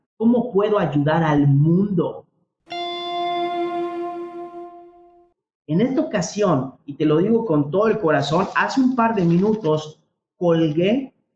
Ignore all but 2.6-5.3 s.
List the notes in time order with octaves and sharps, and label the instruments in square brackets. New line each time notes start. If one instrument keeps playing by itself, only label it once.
[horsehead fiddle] F4 [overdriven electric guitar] F5